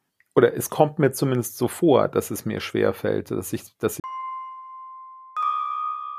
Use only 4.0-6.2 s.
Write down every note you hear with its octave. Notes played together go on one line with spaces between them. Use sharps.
C6
D#6
D6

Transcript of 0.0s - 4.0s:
oder es kommt mir zumindest so vor, dass es mir schwer fällt, dass ich, dass